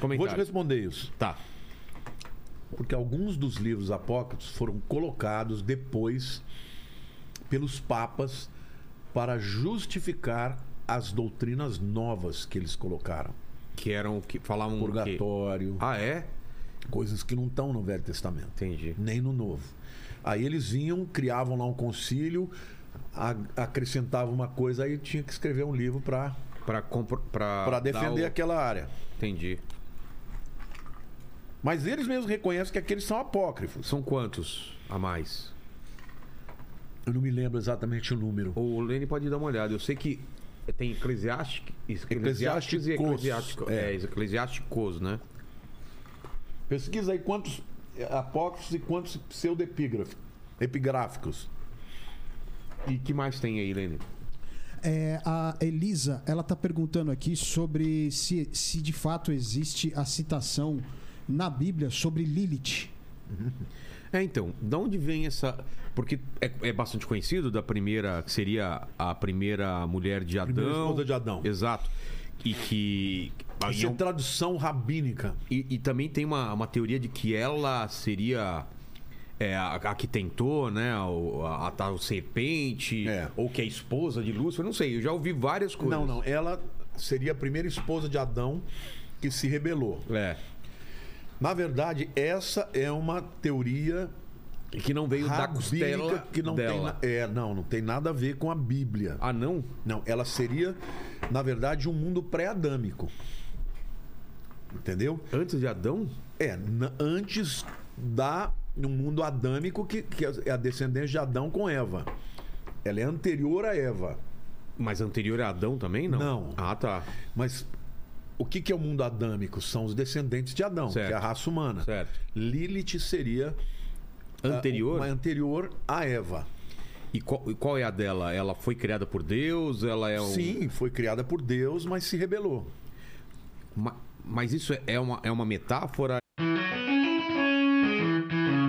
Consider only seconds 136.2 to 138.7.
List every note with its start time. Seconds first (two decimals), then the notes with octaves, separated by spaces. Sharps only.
136.39 E3
136.56 F#3
136.71 B3
136.87 C#4
137.04 E4
137.19 E4
137.30 E4
137.35 C#4
137.83 G#3
137.99 E3
138.31 E3
138.46 C#3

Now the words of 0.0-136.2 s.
te comentários. responder isso. Tá. Porque alguns dos livros apócrifos foram colocados depois pelos papas para justificar as doutrinas novas que eles colocaram. Que eram. que falavam. Purgatório, Ah, é? coisas que não estão no Velho Testamento. Entendi. nem no Novo. Aí eles vinham, criavam lá um concílio, acrescentavam uma coisa, aí tinha que escrever um livro para compro- para dar defender o- aquela área. Entendi. Mas eles mesmos reconhecem que aqueles são apócrifos. São quantos a mais? Eu não me lembro exatamente o número. O Lene pode dar uma olhada. Eu sei que tem eclesiásticos, eclesiásticos e Eclesiásticos, é. É, eclesiásticos, né? Pesquisa aí quantos apócrifos e quantos pseudepígrafos, epigráficos. E que mais tem aí, Lene? É, a Elisa, ela tá perguntando aqui sobre se, se de fato existe a citação na Bíblia sobre Lilith. É, então, da onde vem essa. Porque é, é bastante conhecido da primeira. que seria a primeira mulher de Adão. Primeira esposa de Adão. Exato. E que. Isso é tradução rabínica. E, e também tem uma, uma teoria de que ela seria é, a, a que tentou, né? o- A, a tal serpente, É. ou que é esposa de Lúcifer, não sei. Eu já ouvi várias coisas. Não, não. Ela seria a primeira esposa de Adão que se rebelou. É. Na verdade, essa é uma teoria Que não veio da costela que não tem, dela. na- é, não, não tem nada a ver com a Bíblia. Ah, não? Não, ela seria, na verdade, um mundo pré-adâmico. Entendeu? Antes de Adão? É, antes da um mundo adâmico que, que é a descendência de Adão com Eva. Ela é anterior a Eva. Mas anterior a Adão também, não? Não. Ah, tá. Mas o que, que é o mundo adâmico? São os descendentes de Adão, Certo. que é a raça humana. Certo. Lilith seria ah, Anterior? uma anterior a Eva. E qual, e qual é a dela? Ela foi criada por Deus? Ela é um... Sim, foi criada por Deus, mas se rebelou. Ma- Mas isso é- é uma, é uma metáfora?